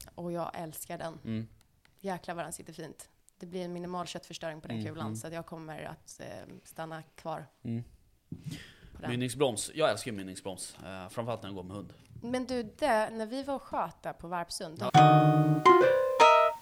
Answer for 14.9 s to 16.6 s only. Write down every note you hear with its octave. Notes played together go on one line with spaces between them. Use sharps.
D3 D#3 F#4 D#5
F4 F#4 C6
B4 C5 D5
A#4 D#5 E5 A#5